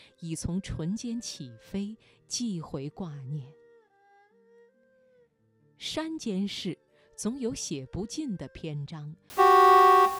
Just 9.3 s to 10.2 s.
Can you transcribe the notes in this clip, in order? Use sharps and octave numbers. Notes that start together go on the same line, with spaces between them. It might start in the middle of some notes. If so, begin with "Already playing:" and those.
F#4 G4